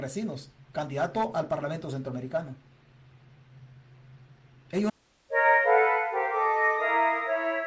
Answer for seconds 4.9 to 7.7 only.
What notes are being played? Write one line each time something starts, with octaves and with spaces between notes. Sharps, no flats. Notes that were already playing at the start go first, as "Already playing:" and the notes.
A#4 C#5 D#5
A4 B4 F5 F#5
G4 A#4 C5 F5
A4 D#5 D6
E4 A#4 F5 D#6
E4 C#5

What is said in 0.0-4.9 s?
Recinos, candidato al Parlamento Centroamericano. Ellos